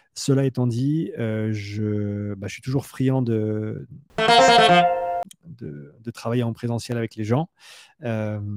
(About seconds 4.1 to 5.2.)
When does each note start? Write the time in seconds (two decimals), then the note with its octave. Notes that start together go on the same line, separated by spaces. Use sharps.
4.18 A3
4.28 A#3
4.38 C4
4.48 A#3
4.58 A3
4.69 F3